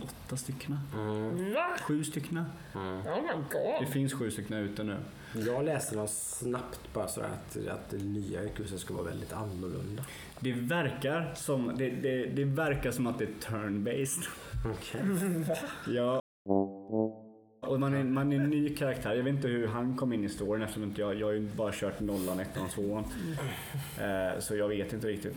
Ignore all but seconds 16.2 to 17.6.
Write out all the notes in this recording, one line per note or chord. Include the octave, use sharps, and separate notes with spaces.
G2
A2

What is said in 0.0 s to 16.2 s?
åtta stycken. Va? Sju stycken. Oh my Det finns sju stycken ute nu. Jag läste något snabbt bara sådär att, att det nya Yakuza ska vara väldigt annorlunda. Det verkar som, det, det, det verkar som att det är turn-based. Okej. Ja,